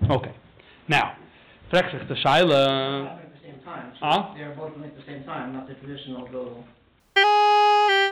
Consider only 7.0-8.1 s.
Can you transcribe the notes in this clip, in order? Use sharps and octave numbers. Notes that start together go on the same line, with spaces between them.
G4
G#4
G4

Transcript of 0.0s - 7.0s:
Okay. Now, fragt sich the Shaila, At the same time. Huh? They're both at the same time, not the traditional go.